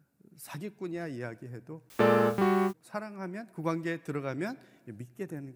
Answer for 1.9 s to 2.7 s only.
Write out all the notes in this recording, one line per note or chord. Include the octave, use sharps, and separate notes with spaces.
A#2 G#3 A4 D5
G3 F#4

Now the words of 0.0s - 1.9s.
사기꾼이야 이야기해도